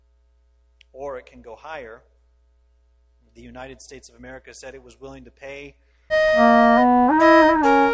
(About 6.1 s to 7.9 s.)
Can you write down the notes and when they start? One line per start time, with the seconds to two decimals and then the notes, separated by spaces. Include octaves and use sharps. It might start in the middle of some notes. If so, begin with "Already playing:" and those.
Already playing: D#5
6.35 A#3
6.78 B3
7.11 D#4
7.20 E4 D#5
7.42 D#4
7.49 E4
7.56 D#4
7.63 C#4 A#4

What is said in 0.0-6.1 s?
Or it can go higher. The United States of America said it was willing to pay